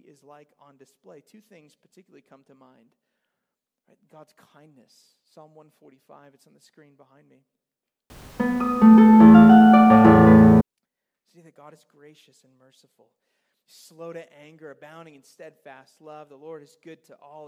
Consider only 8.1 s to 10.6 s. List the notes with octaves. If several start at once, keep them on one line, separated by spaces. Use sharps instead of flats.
B3
D#6
A3
A4
E2
F5
F#5
D5
A2
E2
B4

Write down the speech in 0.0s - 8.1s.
is like on display. Two things particularly come to mind. Right? God's kindness. Psalm 145, it's on the screen behind me.